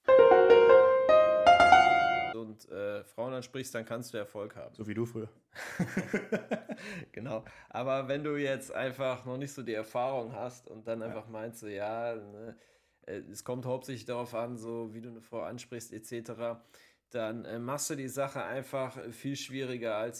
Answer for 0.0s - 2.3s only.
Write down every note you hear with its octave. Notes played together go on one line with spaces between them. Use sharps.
C5
A#4
F#4
A#4
C5
D#5
F5
F5
F#5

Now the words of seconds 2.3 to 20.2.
und äh, Frauen ansprichst, dann kannst du Erfolg haben. So wie du früher. genau. Aber wenn du jetzt einfach noch nicht so die Erfahrung hast und dann einfach ja. meinst, so, ja, ne, äh, es kommt hauptsächlich darauf an, so wie du eine Frau ansprichst, etc., dann äh, machst du die Sache einfach viel schwieriger, als